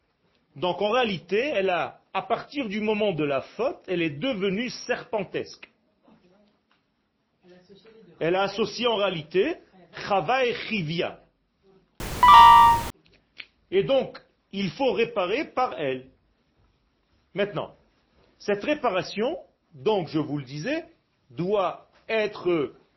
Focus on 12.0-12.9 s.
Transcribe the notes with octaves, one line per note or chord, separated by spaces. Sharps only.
B5
D6
A#5